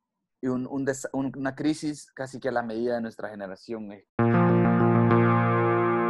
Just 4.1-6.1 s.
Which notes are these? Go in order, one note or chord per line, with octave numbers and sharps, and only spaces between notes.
A#2
F3
A#2
A#2
A#2
A#2
A#2